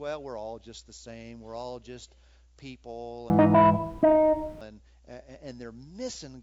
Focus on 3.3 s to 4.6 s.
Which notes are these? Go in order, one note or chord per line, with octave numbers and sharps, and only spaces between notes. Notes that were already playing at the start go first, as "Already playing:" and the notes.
Already playing: G#2 E3
D#4
E4
D#4